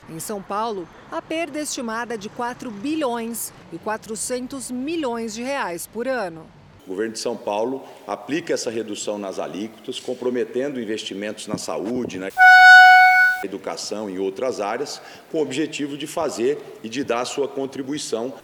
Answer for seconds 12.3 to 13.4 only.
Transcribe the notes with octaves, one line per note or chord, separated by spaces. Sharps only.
F#5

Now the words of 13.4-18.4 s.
educação e outras áreas, com o objetivo de fazer e de dar a sua contribuição.